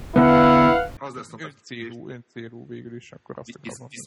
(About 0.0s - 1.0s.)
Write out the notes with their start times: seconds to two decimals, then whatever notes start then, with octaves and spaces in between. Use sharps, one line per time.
0.16 D3 B3 E4 B4 F5 F#5